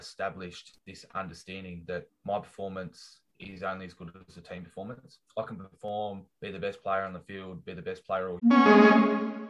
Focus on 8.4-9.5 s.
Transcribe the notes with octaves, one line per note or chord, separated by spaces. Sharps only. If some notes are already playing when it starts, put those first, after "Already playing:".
A#3
B3 C#4
G#3 A3
A3 C#4